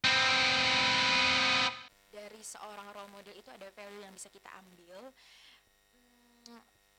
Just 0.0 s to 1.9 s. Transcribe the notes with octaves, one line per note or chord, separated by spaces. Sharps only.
B3 C4